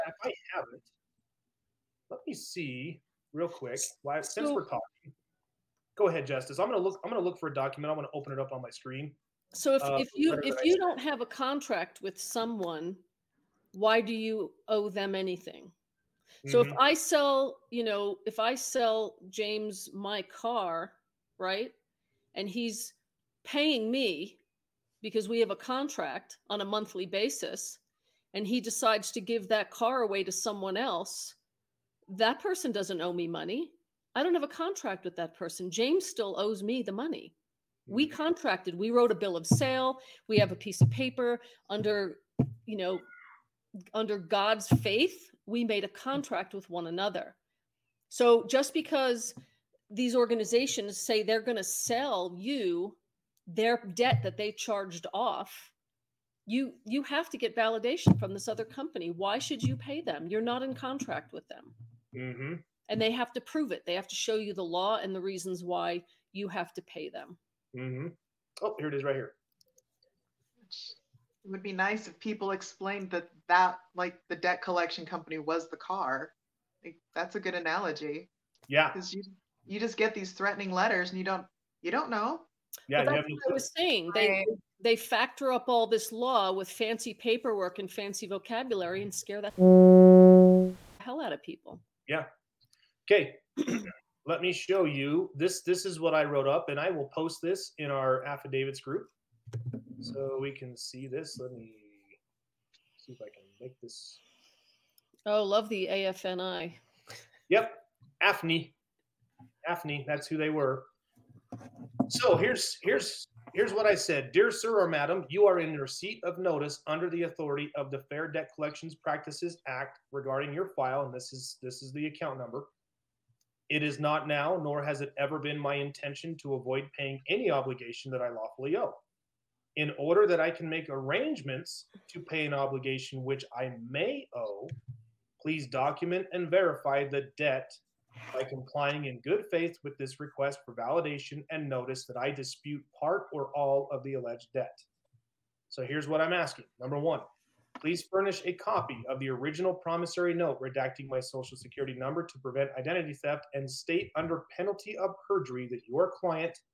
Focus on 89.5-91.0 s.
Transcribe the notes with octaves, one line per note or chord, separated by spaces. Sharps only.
F#3